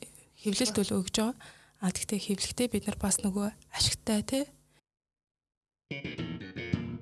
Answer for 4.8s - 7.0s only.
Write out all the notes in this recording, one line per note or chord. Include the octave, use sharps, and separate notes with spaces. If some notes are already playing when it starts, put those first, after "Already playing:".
C#3
D2 B2
A#1 E2 A2 D#3
F#2
F2 A#2
G1 E2 A#2 A#3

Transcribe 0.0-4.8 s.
хэвлэлт бол өгж байгаа. А тэгтээ хэвлэгтээ бид нар бас нөгөө ашигтай тий